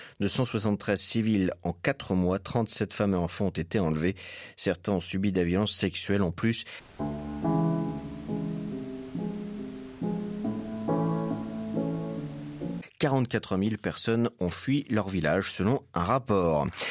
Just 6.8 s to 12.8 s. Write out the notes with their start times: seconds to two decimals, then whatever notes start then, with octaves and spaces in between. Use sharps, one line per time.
6.99 D2
7.42 C#3 E3 G#3
7.86 D2
8.28 C#3 E3 G#3
8.71 C3
9.15 F3 G#3
9.57 C3
10.01 F3 G#3
10.44 A2
10.88 E3 A3 C#4
11.31 A2
11.74 E3 A3 C#4
12.17 D3
12.60 F3 A#3 C#4 F4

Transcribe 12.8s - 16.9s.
44 000 personnes ont fui leur village selon un rapport.